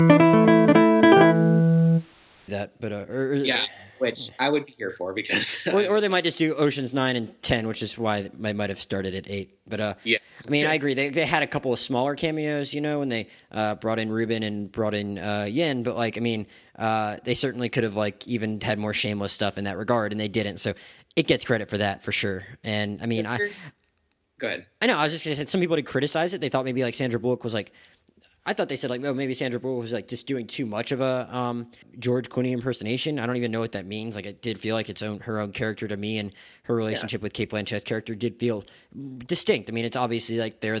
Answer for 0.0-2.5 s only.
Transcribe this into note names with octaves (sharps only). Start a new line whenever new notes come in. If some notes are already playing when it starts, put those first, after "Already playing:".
Already playing: E3
D4
E4
A3
E4
D4
A3 E4
E4
G4
E3 E4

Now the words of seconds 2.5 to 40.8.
that, but uh, or, yeah, which I would be here for because. or, or, they might just do Ocean's nine and ten, which is why they might have started at eight. But uh, yeah, I mean, I agree. They they had a couple of smaller cameos, you know, when they uh, brought in Reuben and brought in uh, Yen. But like, I mean, uh, they certainly could have like even had more shameless stuff in that regard, and they didn't. So it gets credit for that for sure. And I mean, I. Go ahead. I know. I was just gonna say some people did criticize it. They thought maybe like Sandra Bullock was like I thought they said like, oh, maybe Sandra Bullock was like just doing too much of a um, George Clooney impersonation. I don't even know what that means. Like, it did feel like its own her own character to me, and her relationship yeah. with Cate Blanchett's character did feel distinct. I mean, it's obviously like they're